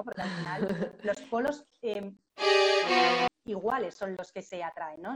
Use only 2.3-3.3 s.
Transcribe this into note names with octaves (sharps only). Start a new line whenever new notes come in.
G4 G#4 D5 D#5
F3 B3 F4 F#4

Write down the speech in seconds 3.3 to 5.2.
iguales son los que se atraen, ¿no?